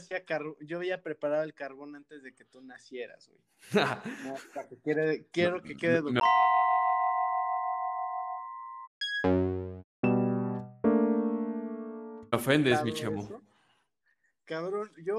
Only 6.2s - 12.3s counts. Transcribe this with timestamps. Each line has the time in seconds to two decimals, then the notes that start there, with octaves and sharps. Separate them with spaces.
6.21 F5 F#5 A#5 C6 B6
9.01 G#6
9.24 F#2
10.03 B2 G3 E7
10.84 A3 A#3 D4